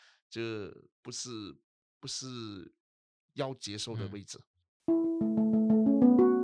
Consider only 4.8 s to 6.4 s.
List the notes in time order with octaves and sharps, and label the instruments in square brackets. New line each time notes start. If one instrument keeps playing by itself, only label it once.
[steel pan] E4
E4
A3
A3
A3
A3
C#4
B3
F#4